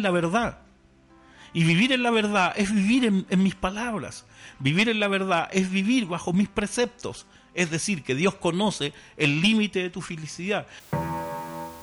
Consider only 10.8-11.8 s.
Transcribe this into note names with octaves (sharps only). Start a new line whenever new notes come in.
E2